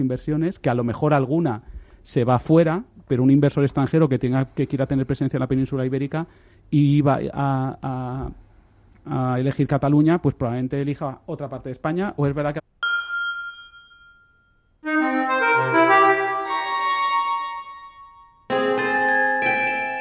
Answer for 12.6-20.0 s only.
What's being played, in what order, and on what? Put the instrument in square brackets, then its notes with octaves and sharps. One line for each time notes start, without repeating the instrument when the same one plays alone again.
[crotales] F6
[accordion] D#4
C4
C5
A#4
C3
E4
G4
[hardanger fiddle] A#5 C#6
[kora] C4 G#4
[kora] C5 [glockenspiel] G#5 A6
[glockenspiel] G#6
[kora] E5 G5 [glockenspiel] D7
[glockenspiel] E7